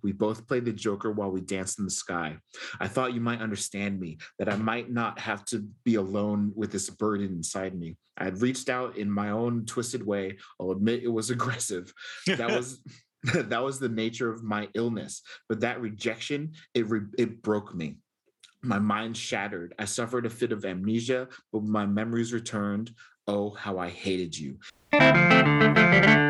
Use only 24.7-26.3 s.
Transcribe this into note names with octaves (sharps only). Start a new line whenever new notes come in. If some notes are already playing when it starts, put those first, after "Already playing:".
D4
D2 C4 E4
F3
D2 A3 C4
D3
D2 A3
F3 A3
D2 G3
G3
D3 A3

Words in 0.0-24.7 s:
We both played the joker while we danced in the sky. I thought you might understand me that i might not have to be alone with this burden inside me. I had reached out in my own twisted way. I'll admit it was aggressive. That was that was the nature of my illness. But that rejection it re- it broke me my mind shattered. I suffered a fit of amnesia, but my memories returned. Oh, how I hated you.